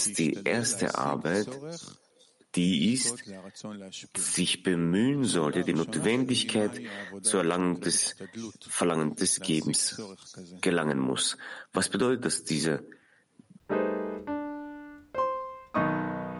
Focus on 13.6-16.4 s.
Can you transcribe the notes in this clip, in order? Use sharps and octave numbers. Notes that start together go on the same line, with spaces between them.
G3 A3 D#4 G#4 B4 C5
D4
C5 C6
B1 D#3 B3 D#4 C#6 D#6